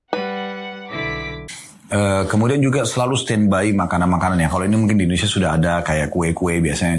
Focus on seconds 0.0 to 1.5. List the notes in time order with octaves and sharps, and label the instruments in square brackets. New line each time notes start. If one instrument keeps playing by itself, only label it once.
[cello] G3 [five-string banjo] B4 [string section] F#5
[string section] B1 D6 B6 [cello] D3 E4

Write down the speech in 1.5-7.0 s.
Uh, kemudian juga selalu standby makanan-makanan ya. Kalau ini mungkin di Indonesia sudah ada kayak kue-kue biasanya.